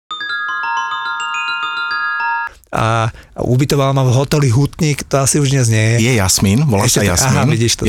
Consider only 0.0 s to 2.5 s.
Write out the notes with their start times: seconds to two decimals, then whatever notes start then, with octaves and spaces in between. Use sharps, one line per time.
0.11 D#6
0.21 G#6
0.29 F6
0.49 C6
0.63 A#5
0.77 C6
0.91 D#6
1.05 F6
1.20 F7
1.34 D#7
1.48 F6
1.63 D#6
1.77 F6
1.91 G#6
2.20 A#5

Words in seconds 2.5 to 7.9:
a ubytoval ma v hoteli Hutník, to asi už dnes nie je. Je Jasmín, volá sa Jasmín. Aha, vidíš to.